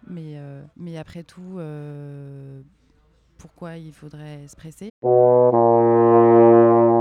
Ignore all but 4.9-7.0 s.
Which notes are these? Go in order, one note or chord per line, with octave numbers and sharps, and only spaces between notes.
B2
A#2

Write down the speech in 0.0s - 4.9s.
Mais, après tout, pourquoi il faudrait se presser?